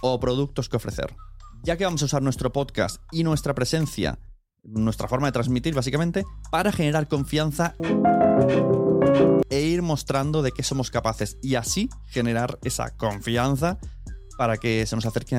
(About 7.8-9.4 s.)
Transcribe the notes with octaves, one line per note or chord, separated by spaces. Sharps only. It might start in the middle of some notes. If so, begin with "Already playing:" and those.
Already playing: E3
G#3 C4
E3 F5
G#3 C4 E5
C3 C#5
E3 G3 C4
C3
E3 G3 C4
C#3 C#5
E3 G3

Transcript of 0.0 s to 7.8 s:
o productos que ofrecer. Ya que vamos a usar nuestro podcast y nuestra presencia, nuestra forma de transmitir básicamente, para generar confianza